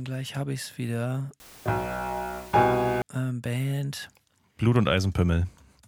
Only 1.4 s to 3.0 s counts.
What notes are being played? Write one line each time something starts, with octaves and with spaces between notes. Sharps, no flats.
B1 B2
C2 B2 G#5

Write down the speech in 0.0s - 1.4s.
Gleich habe ich's wieder.